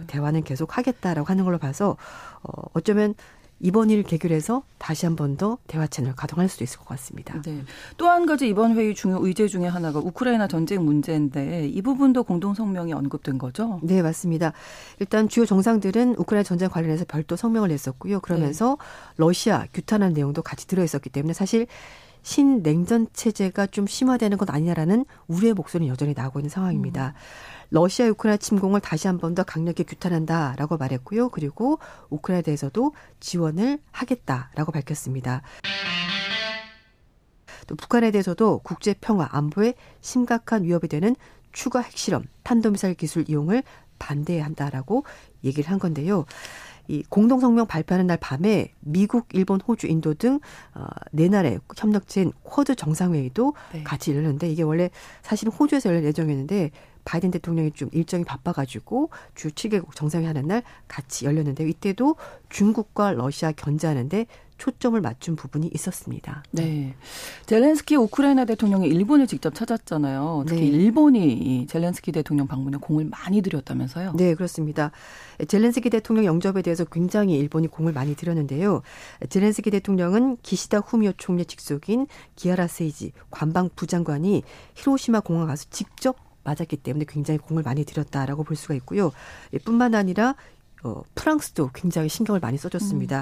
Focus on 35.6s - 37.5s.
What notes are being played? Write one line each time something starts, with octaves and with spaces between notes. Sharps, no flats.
G3
F3
G3
A3